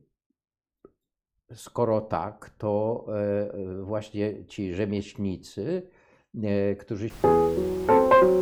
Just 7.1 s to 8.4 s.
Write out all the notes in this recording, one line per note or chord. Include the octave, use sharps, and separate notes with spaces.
E2 G#4
F#3
C4 A4
C5
F#3